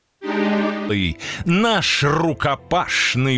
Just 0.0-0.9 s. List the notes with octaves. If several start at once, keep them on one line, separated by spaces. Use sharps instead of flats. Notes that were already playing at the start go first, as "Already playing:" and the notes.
G#3 D4 D#4 G4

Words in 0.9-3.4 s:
тяжелый, наш рукопашный